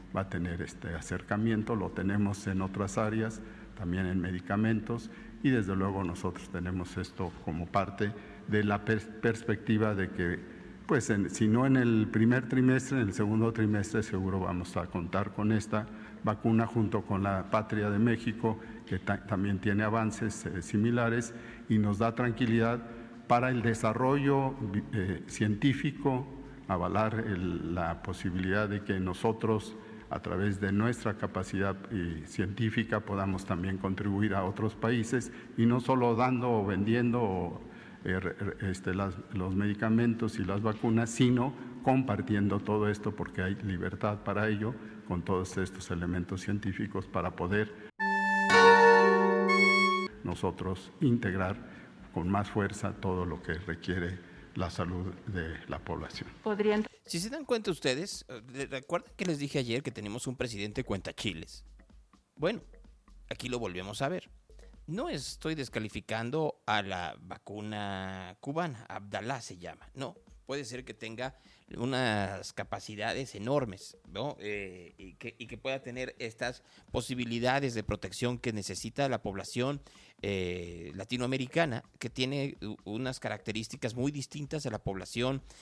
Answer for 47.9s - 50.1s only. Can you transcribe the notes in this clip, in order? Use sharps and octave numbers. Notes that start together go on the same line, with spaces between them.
G3 A5
F#4 A#4
C#6